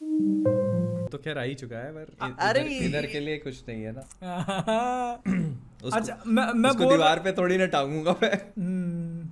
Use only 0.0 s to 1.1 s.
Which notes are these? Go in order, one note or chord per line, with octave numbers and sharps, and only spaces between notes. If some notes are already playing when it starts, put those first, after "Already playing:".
Already playing: D#4
G3
A2 C5
F3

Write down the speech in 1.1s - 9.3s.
तो खैर आ ही चुका है पर अरे इधर, इधर के लिए कुछ नहीं है ना। अच्छा मैं मैं दीवार पे थोड़ी ना टांगूँगा मैं। हम्म,